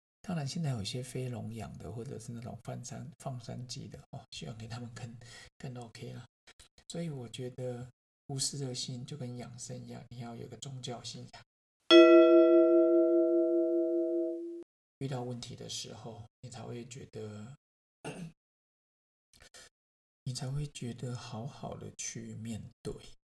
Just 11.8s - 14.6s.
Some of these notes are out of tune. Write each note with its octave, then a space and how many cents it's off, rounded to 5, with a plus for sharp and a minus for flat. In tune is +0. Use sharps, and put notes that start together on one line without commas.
F4 -45 B4 +0 D#5 +45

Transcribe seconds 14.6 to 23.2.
遇到问题的时候，你才会觉得，你才会觉得好好的去面对